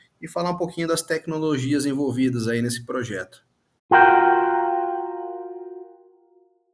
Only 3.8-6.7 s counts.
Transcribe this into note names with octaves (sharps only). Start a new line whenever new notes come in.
F4 F#4 A#4 G5